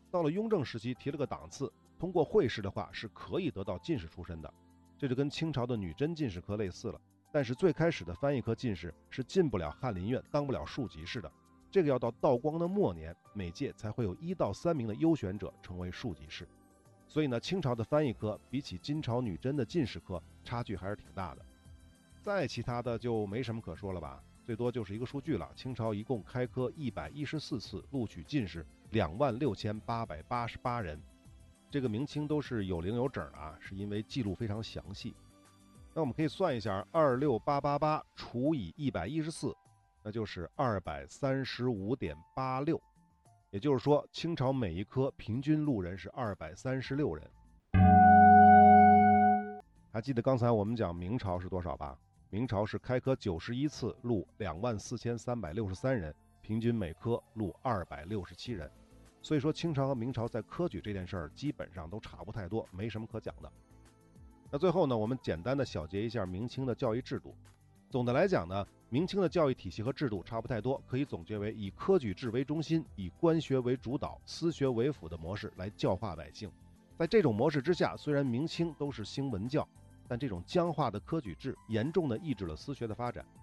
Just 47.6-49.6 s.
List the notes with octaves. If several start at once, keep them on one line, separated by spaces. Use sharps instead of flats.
F#2 G#3 F#5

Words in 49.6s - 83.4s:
还记得刚才我们讲明朝是多少吧？明朝是开科九十一次，录两万四千三百六十三人，平均每科录二百六十七人。所以说，清朝和明朝在科举这件事儿基本上都差不太多，没什么可讲的。那最后呢，我们简单的小结一下明清的教育制度。总的来讲呢，明清的教育体系和制度差不太多，可以总结为以科举制为中心，以官学为主导，私学为辅的模式来教化百姓。在这种模式之下，虽然明清都是兴文教，但这种僵化的科举制严重的抑制了私学的发展，